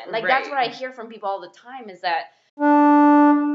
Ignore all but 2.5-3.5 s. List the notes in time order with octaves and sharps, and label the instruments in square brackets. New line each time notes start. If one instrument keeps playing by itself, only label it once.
[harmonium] D4